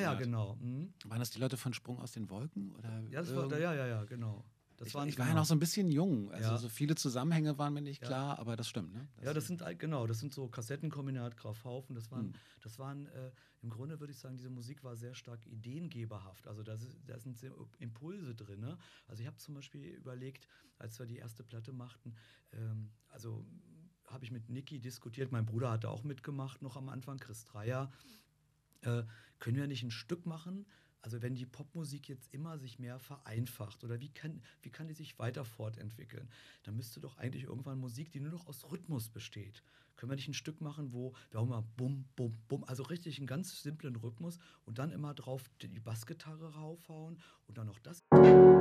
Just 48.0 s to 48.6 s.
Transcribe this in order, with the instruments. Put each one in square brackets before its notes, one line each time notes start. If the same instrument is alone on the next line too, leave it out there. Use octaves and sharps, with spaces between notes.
[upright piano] D2 D3 F#3 A#3 C#4 [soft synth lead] F#4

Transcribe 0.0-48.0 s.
Ah ja, genau. Mhm. Waren das die Leute von Sprung aus den Wolken? Oder ja, das war, ja, ja, ja, genau. Das ich, waren, ich war genau. ja noch so ein bisschen jung, also ja. so viele Zusammenhänge waren mir nicht klar, ja. aber das stimmt, ne? Das ja, das sind genau, das sind so Kassettenkombinat, Grafhaufen, das waren, hm. das waren äh, im Grunde würde ich sagen, diese Musik war sehr stark ideengeberhaft. Also da, da sind Impulse drin. Ne? Also ich habe zum Beispiel überlegt, als wir die erste Platte machten, ähm, also habe ich mit Niki diskutiert, mein Bruder hatte auch mitgemacht noch am Anfang, Chris Dreier. Äh, können wir nicht ein Stück machen, Also wenn die Popmusik jetzt immer sich mehr vereinfacht oder wie kann, wie kann die sich weiter fortentwickeln, dann müsste doch eigentlich irgendwann Musik, die nur noch aus Rhythmus besteht. Können wir nicht ein Stück machen, wo wir auch mal bum, bum, bum, also richtig einen ganz simplen Rhythmus und dann immer drauf die Bassgitarre raufhauen und dann noch das